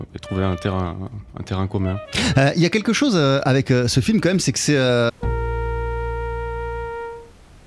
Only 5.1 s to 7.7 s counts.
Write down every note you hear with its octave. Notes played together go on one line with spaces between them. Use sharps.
A#1 A#4